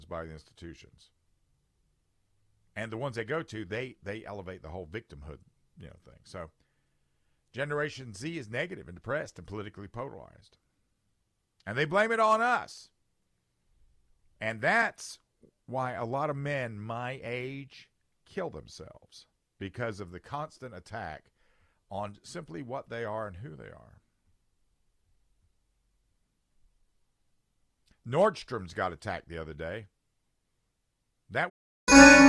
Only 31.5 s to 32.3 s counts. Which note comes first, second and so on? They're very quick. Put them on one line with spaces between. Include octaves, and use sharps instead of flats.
B4 C#4 C#5 D4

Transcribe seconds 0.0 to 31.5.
by the institutions. And the ones they go to, they they elevate the whole victimhood, you know, thing. So Generation Z is negative and depressed and politically polarized. And they blame it on us. And that's why a lot of men my age kill themselves because of the constant attack on simply what they are and who they are. Nordstrom's got attacked the other day. That